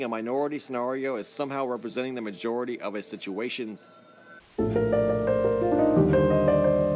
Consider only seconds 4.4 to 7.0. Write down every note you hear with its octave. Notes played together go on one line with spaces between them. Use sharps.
A#1 A2 F3 A4
A#4
D5
D5
C5
A#4
F4
D4
D#4
D#2 D3 G3 G4
C5
D#5
D5
C5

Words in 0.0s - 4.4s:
a minority scenario as somehow representing the majority of a situation.